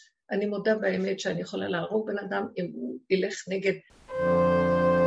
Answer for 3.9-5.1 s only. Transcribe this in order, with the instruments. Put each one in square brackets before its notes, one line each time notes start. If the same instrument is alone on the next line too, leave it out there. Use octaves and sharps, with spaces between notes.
[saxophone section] F2 D3 F3 [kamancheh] C5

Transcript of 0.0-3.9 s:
אני מודה באמת שאני יכולה להרוג בן אדם אם הוא ילך נגד